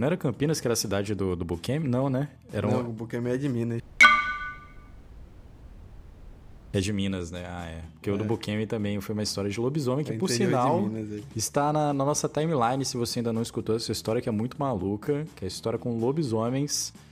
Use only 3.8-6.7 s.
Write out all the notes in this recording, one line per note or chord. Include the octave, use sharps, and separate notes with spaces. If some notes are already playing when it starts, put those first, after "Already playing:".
D6 F#6 C7 C#7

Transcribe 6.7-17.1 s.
É de Minas, né? Ah, é. Porque o do Buquemi também foi uma história de lobisomem que, É por sinal, Minas, é. está na, na nossa timeline. Se você ainda não escutou essa história, que é muito maluca, que é a história com lobisomens